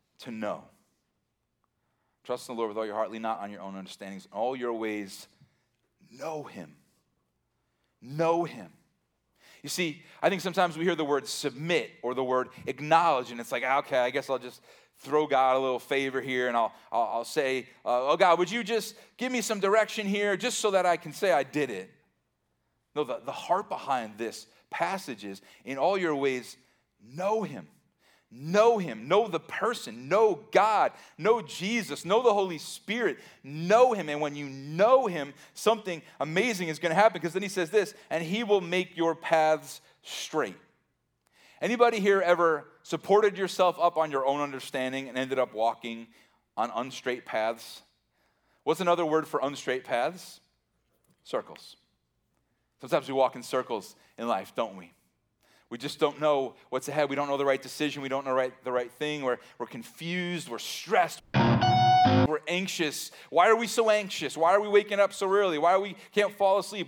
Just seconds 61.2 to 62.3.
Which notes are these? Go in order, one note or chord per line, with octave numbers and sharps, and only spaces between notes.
C2 A#2
F#5
G#2 C4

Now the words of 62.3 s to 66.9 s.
We're anxious. Why are we so anxious? Why are we waking up so early? Why we can't fall asleep?